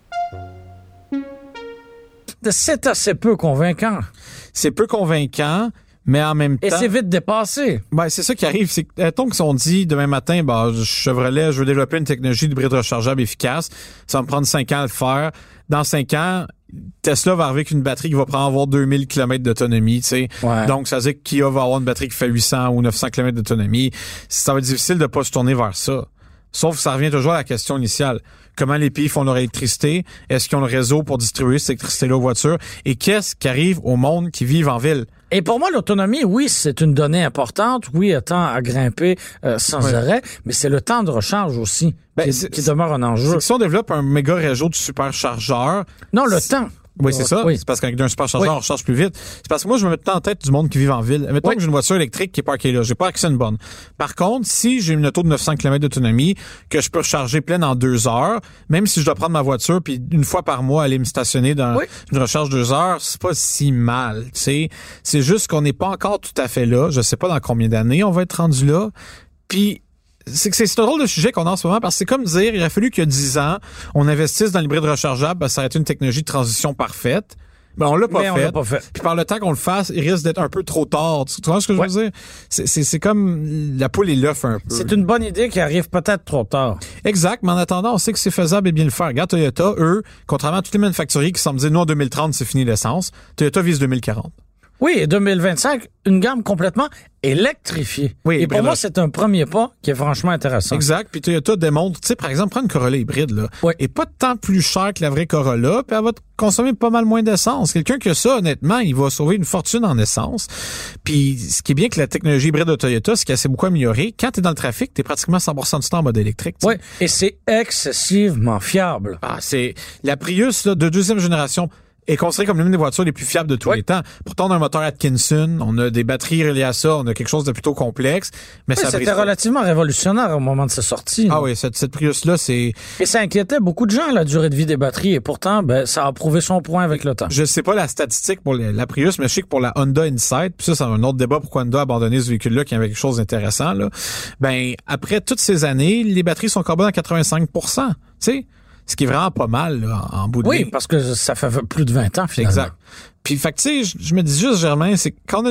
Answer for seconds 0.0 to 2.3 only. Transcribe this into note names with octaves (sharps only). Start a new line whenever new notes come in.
F5
F#2
C#4
A#4